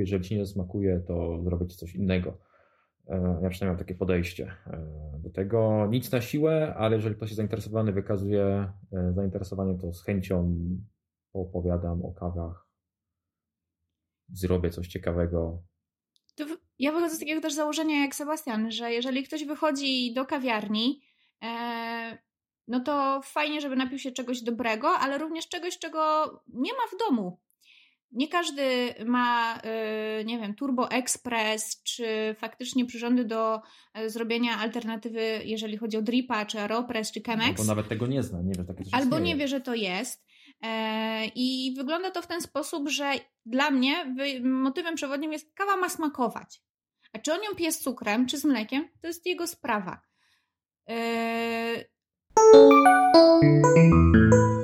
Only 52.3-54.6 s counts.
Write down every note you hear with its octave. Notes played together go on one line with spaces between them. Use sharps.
A4
C#4
D6
F#5
E4
D3
B4
E3
E2
A2
B4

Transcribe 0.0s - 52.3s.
Jeżeli ci nie smakuje, to zrobić coś innego. E, ja przynajmniej mam takie podejście e, do tego. Nic na siłę, ale jeżeli ktoś jest zainteresowany, wykazuje e, zainteresowanie, to z chęcią opowiadam o kawach, zrobię coś ciekawego. Ja wychodzę z takiego też założenia jak Sebastian, że jeżeli ktoś wychodzi do kawiarni, no to fajnie, żeby napił się czegoś dobrego, ale również czegoś, czego nie ma w domu. Nie każdy ma, y, nie wiem, Turbo Express, czy faktycznie przyrządy do e, zrobienia alternatywy, jeżeli chodzi o Dripa, czy Aeropress, czy Chemex. Albo nawet tego nie zna, nie wie, że takie coś Albo istnieje. nie wie, że to jest. E, I wygląda to w ten sposób, że dla mnie motywem przewodnim jest kawa ma smakować. A czy on ją pije z cukrem, czy z mlekiem, to jest jego sprawa. E,